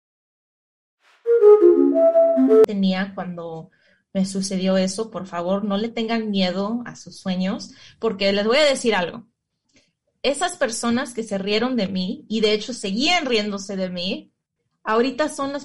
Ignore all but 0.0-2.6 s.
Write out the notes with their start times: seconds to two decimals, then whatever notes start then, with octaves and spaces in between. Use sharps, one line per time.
1.26 A#4
1.40 G#4
1.61 F4
1.75 C#4
1.94 E5
2.13 E5
2.36 C4
2.49 A4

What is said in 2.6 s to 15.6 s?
tenía cuando me sucedió eso, por favor, no le tengan miedo a sus sueños, porque les voy a decir algo. Esas personas que se rieron de mí y de hecho seguían riéndose de mí, ahorita son las